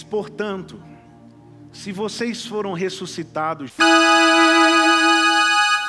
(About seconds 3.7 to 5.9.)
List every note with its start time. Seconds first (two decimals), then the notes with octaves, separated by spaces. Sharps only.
3.80 E4 G#5 D#6 F#6